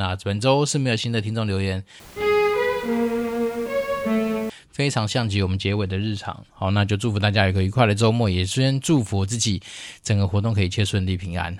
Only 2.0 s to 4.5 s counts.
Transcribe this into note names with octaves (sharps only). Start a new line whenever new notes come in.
G#4
B4
A#3
C#5
A3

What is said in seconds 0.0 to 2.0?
那本周是没有新的听众留言，